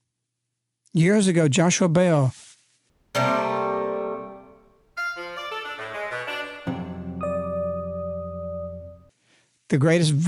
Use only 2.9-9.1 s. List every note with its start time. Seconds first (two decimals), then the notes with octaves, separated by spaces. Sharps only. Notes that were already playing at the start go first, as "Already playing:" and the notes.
3.15 C3 G3 A3 A#3
4.98 F5
5.17 F3
5.36 D5
5.51 A4
5.64 D4
5.78 A2
5.93 G#3
6.09 B2
6.28 D4
6.67 F2 C3 F#3
7.21 D5 D#6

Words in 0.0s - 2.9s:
Years ago, Joshua Bell,